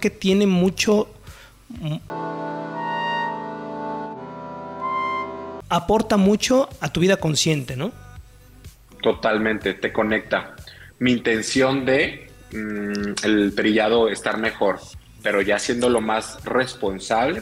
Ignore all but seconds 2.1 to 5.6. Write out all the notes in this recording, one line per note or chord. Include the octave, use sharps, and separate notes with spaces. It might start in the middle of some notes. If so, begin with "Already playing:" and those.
Already playing: E2 C3 E3 A3 D4
A#5
E2 C3 G3
C6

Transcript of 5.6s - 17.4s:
aporta mucho a tu vida consciente, ¿no? Totalmente, te conecta. Mi intención de mm, el trillado estar mejor, pero ya siendo lo más responsable,